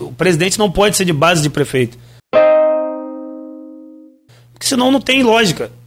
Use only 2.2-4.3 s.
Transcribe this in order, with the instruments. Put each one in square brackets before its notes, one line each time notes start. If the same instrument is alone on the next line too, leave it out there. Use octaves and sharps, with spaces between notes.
[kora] C4 D#4 C5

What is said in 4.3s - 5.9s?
Porque senão não tem lógica.